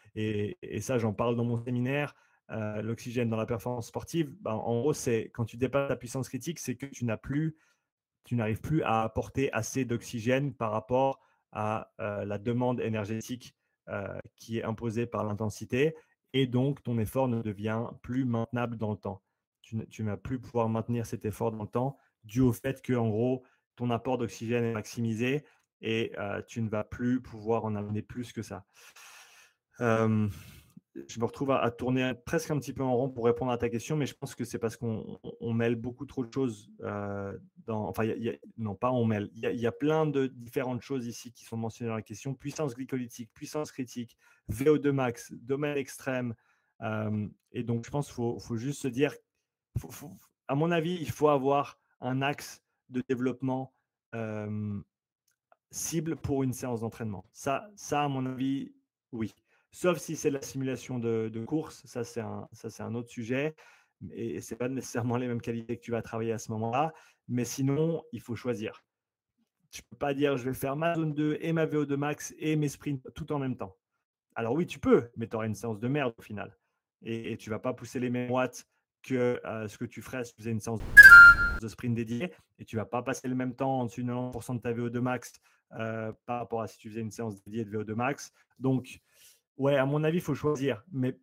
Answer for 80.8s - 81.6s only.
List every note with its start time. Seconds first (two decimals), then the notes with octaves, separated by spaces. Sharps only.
80.97 G#6
81.04 G6
81.10 F6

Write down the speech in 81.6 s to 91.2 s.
de sprint dédiée et tu vas pas passer le même temps en dessus de 90% de ta VO2 max euh, par rapport à si tu faisais une séance dédiée de VO2 max. Donc, ouais, à mon avis, il faut choisir, mais,